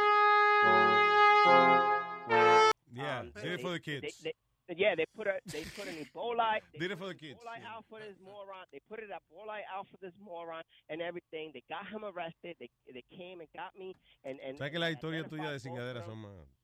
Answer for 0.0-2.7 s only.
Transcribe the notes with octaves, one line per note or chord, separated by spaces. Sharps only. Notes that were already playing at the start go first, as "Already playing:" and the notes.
Already playing: G#4
A2 F#3
C3 F3
A#2 F3 A4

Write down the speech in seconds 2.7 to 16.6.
Yeah, Um, did it for the kids. they- they- yeah, they put a, they put an Ebola. They Did it for the an kids, Ebola out for this moron. They put it Ebola out for this moron and everything. They got him arrested. They they came and got me and and. ¿Sabes que las historias tuyas de identified cingadera both of son más...